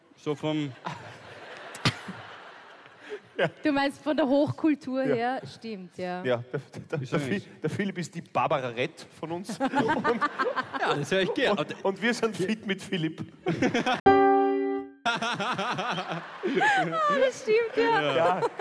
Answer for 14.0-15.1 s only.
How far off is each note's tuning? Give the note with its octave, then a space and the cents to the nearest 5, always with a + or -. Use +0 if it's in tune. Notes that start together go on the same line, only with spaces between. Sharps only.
C#4 +0 G4 +5 G5 +0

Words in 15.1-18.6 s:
Ah, das stimmt, ja. Ja,